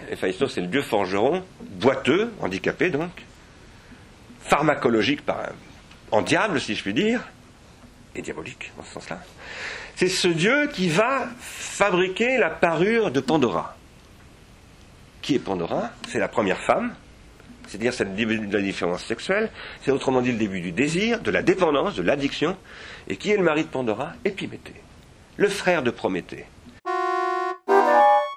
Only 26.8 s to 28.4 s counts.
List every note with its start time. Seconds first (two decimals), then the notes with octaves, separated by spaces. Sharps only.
26.86 F4 F#4
27.68 B3 D#4 F4 G4
27.86 C#4 B4 D5 G#5
27.99 C#6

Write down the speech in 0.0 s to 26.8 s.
Héphaïstos, c'est le dieu forgeron, boiteux, handicapé donc, pharmacologique par, en diable, si je puis dire, et diabolique dans ce sens-là, c'est ce Dieu qui va fabriquer la parure de Pandora. Qui est Pandora? C'est la première femme, c'est-à-dire c'est le début de la différence sexuelle, c'est autrement dit le début du désir, de la dépendance, de l'addiction. Et qui est le mari de Pandora Épiméthée, le frère de Prométhée.